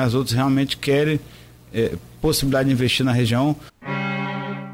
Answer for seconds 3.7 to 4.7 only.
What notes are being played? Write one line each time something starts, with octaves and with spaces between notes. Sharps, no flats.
C#3 G3 C#4